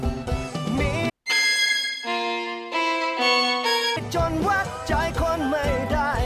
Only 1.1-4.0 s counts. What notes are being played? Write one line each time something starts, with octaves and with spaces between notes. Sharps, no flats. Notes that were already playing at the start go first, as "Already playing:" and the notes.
G#6 C7
A#3 F4
E4 C5
B3 C#6
A#4 G#6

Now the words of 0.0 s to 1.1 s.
มี